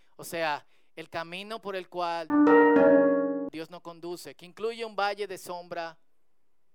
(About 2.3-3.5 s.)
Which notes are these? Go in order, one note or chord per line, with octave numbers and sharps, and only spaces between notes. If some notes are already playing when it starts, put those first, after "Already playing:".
Already playing: D4
A#4
C#4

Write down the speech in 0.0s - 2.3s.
O sea, el camino por el cual